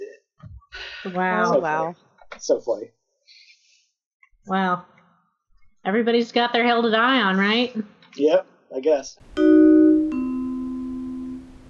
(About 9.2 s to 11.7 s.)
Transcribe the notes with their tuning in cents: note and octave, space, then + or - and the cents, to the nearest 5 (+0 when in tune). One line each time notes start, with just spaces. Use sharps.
D#4 +0 F#4 +0 D5 +10
C4 -30 E4 +30